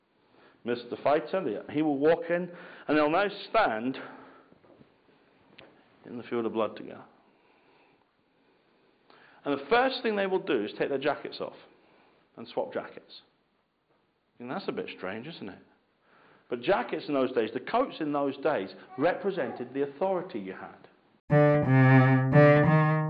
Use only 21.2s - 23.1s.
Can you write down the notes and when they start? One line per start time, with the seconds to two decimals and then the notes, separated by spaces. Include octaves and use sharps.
21.31 D3
21.66 C3
22.33 D3
22.66 D#3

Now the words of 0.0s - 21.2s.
Mr. Fighter, he will walk in, and they'll now stand in the field of blood together. And the first thing they will do is take their jackets off and swap jackets. And that's a bit strange, isn't it? But jackets in those days, the coats in those days, represented the authority you had.